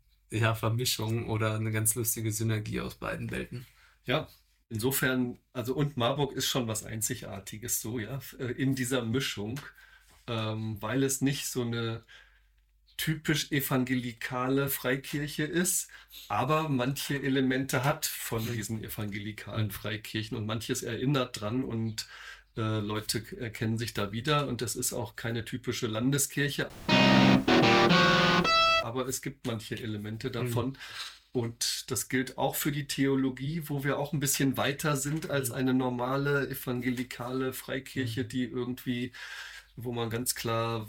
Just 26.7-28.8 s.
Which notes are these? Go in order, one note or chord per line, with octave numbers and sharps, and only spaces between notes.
C2 D#4
E2 F#3
A#2 G3
F3 F#4
E5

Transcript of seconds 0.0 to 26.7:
ja, Vermischung oder eine ganz lustige Synergie aus beiden Welten. Ja, insofern, also und Marburg ist schon was Einzigartiges so, ja, äh, in dieser Mischung, ähm, weil es nicht so eine typisch evangelikale Freikirche ist, aber manche Elemente hat von diesen evangelikalen Freikirchen und manches erinnert dran und äh, Leute erkennen sich da wieder und das ist auch keine typische Landeskirche,